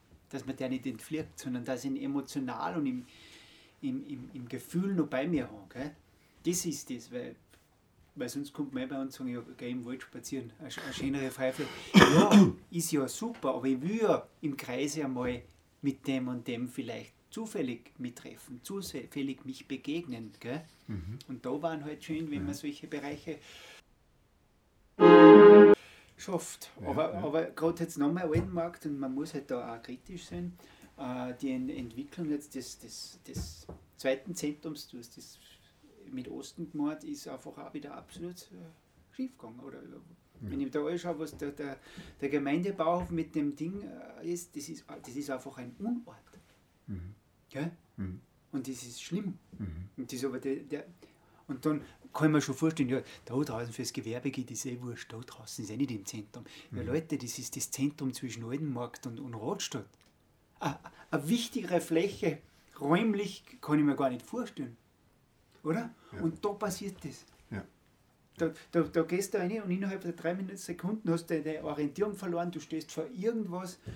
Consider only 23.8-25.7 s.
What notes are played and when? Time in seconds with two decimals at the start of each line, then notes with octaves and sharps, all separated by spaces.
24.99 F3 D#4 G#4
25.32 G#3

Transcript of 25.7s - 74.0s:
schafft. Ja, aber, ja. aber gerade jetzt nochmal Altenmarkt und man muss halt da auch kritisch sein. Äh, die Entwicklung jetzt des, des, des zweiten Zentrums, du hast das mit Osten gemacht, ist einfach auch wieder absolut äh, schief gegangen. Oder, ja. Wenn ich da anschaue, was der, der, der Gemeindebauhof mit dem Ding äh, ist, das ist, das ist einfach ein Unort. Mhm. Gell? Mhm. Und das ist schlimm. Mhm. Und, das aber der, der, und dann kann ich mir schon vorstellen, ja, da draußen fürs Gewerbe geht ist eh wurscht, da draußen ist eh nicht im Zentrum. Ja, mhm. Leute, das ist das Zentrum zwischen Altenmarkt und, und Radstadt. Eine wichtigere Fläche, räumlich, kann ich mir gar nicht vorstellen oder? Ja. Und da passiert das. Da, da, da gehst du rein und innerhalb der drei Minuten Sekunden hast du deine Orientierung verloren, du stehst vor irgendwas,